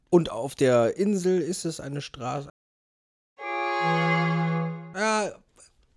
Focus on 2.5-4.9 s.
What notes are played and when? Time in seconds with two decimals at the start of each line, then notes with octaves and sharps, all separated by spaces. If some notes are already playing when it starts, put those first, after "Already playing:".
3.43 F4 G#4 C#5 D6
3.82 E3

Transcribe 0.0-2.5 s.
Und auf der Insel ist es eine Straße.